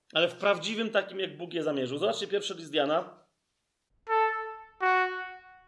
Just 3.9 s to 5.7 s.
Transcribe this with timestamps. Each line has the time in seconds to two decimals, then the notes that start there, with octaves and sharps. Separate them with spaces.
4.09 A4
4.82 F#4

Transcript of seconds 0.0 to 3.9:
ale w prawdziwym takim, jak Bóg je zamierzył. Zobaczcie pierwszy list Jana,